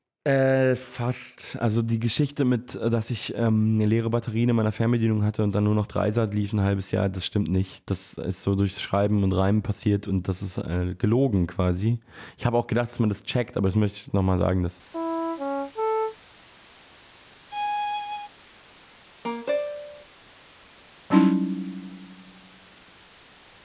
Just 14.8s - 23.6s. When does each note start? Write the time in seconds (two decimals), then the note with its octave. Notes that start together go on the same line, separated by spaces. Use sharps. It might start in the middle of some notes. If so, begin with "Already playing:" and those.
14.95 E4
15.39 C#4
15.77 A4
17.53 G#5
19.25 A#3
19.47 C5 D5
21.10 F#3 G3 C#4 D#4 E4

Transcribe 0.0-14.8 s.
Äh, fast. Also die Geschichte mit, äh, dass ich ähm, eine leere Batterie in meiner Fernbedienung hatte und dann nur noch Dreisat lief ein halbes Jahr, das stimmt nicht. Das ist so durchs Schreiben und Reimen passiert und das ist äh, gelogen quasi. Ich habe auch gedacht, dass man das checkt, aber das möchte ich nochmal sagen, das